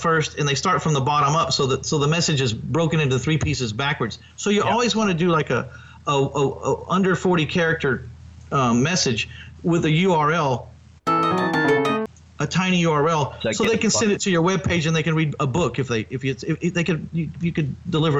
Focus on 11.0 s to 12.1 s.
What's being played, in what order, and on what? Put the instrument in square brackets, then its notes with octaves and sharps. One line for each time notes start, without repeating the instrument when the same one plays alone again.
[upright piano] E3 [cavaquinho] A4
[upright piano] E3 [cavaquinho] D#5
[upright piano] F#3
[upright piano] E3 [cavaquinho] A5
[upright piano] D#3 [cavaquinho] A5
[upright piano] C#3
[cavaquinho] A4
[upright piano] C#3
[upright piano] A3 [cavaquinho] D#5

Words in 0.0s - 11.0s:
first and they start from the bottom up so that so the message is broken into three pieces backwards. So you always want to do like a, a, a, a under 40 character um, message with a URL